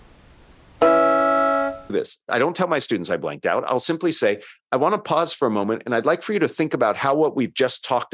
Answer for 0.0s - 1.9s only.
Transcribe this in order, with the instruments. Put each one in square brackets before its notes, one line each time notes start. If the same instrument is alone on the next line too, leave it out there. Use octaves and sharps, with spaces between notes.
[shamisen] E3 [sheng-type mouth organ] C#4 [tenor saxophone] E5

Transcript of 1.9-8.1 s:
this. I don't tell my students i blanked out. I'll simply say i want to pause for a moment and i'd like for you to think about how what we've just talked